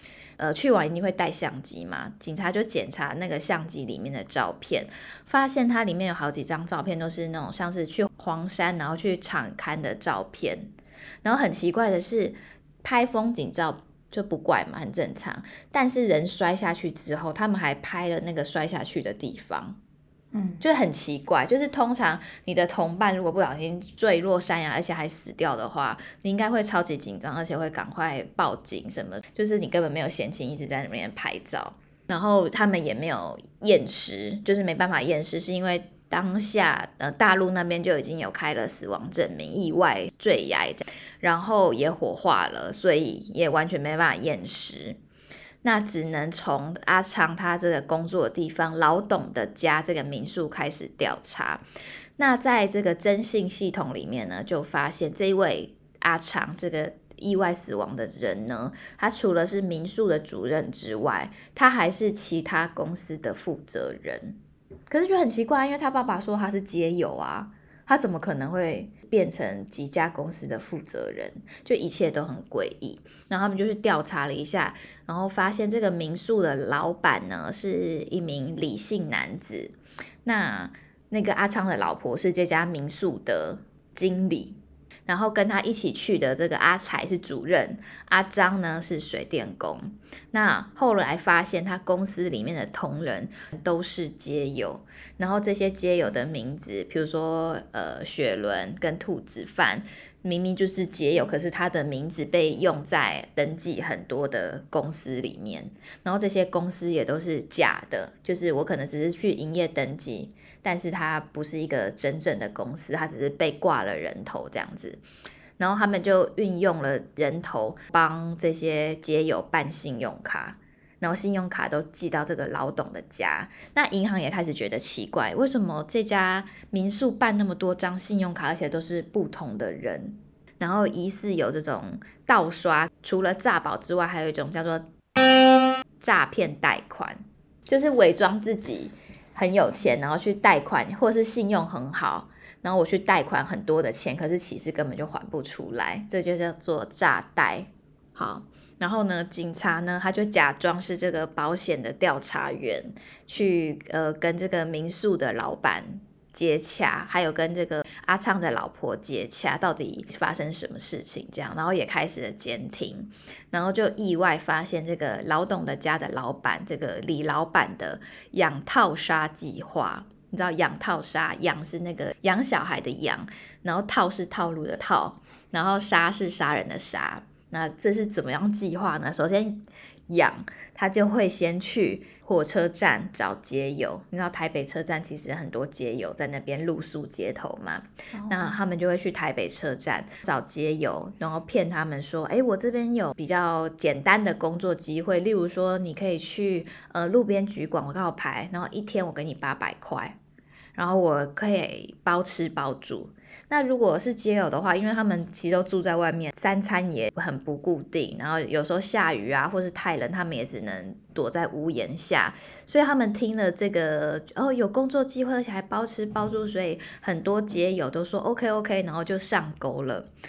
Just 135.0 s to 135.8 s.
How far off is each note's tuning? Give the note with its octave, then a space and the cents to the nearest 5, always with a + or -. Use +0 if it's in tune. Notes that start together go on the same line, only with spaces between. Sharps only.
C4 -5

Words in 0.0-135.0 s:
呃，去玩一定会带相机嘛？警察就检查那个相机里面的照片，发现它里面有好几张照片都是那种像是去黄山然后去场刊的照片。然后很奇怪的是，拍风景照就不怪嘛，很正常。但是人摔下去之后，他们还拍了那个摔下去的地方。嗯，就很奇怪，就是通常你的同伴如果不小心坠落山崖，而且还死掉的话，你应该会超级紧张，而且会赶快报警什么。就是你根本没有闲情一直在那边拍照，然后他们也没有验尸，就是没办法验尸，是因为当下呃大陆那边就已经有开了死亡证明，意外坠崖，然后也火化了，所以也完全没办法验尸。那只能从阿昌他这个工作的地方老董的家这个民宿开始调查。那在这个征信系统里面呢，就发现这位阿昌这个意外死亡的人呢，他除了是民宿的主任之外，他还是其他公司的负责人。可是就很奇怪，因为他爸爸说他是街友啊。他怎么可能会变成几家公司的负责人？就一切都很诡异。然后他们就去调查了一下，然后发现这个民宿的老板呢是一名李姓男子。那那个阿昌的老婆是这家民宿的经理。然后跟他一起去的这个阿财是主任，阿张呢是水电工。那后来发现他公司里面的同仁都是街友，然后这些街友的名字，比如说呃雪伦跟兔子饭，明明就是街友，可是他的名字被用在登记很多的公司里面，然后这些公司也都是假的，就是我可能只是去营业登记。但是他不是一个真正的公司，他只是被挂了人头这样子，然后他们就运用了人头帮这些街友办信用卡，然后信用卡都寄到这个老董的家。那银行也开始觉得奇怪，为什么这家民宿办那么多张信用卡，而且都是不同的人，然后疑似有这种盗刷，除了诈保之外，还有一种叫做